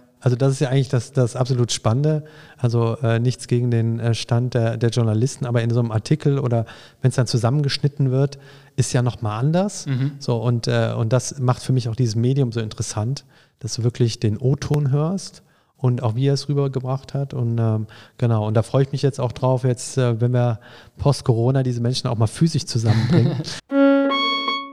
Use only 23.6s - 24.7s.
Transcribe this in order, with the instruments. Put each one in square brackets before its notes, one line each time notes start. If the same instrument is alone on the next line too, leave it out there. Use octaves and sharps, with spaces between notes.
[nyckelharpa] C#4
C#6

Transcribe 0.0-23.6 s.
Also das ist ja eigentlich das, das absolut Spannende. Also äh, nichts gegen den äh, Stand der, der, Journalisten, aber in so einem Artikel oder wenn es dann zusammengeschnitten wird, ist ja nochmal anders. Mhm. So, und, äh, und das macht für mich auch dieses Medium so interessant, dass du wirklich den O-Ton hörst und auch wie er es rübergebracht hat. Und ähm, genau, und da freue ich mich jetzt auch drauf, jetzt, äh, wenn wir post-Corona diese Menschen auch mal physisch zusammenbringen,